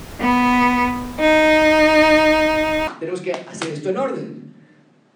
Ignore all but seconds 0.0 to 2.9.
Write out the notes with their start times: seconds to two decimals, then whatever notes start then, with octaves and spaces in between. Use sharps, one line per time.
0.21 B3
1.20 D#4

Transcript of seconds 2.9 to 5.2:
Tenemos que hacer esto en orden.